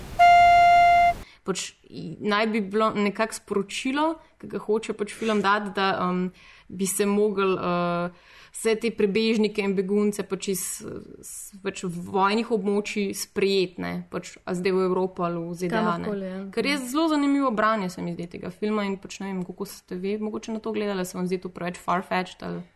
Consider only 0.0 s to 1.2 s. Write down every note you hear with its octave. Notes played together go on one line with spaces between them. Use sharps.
F5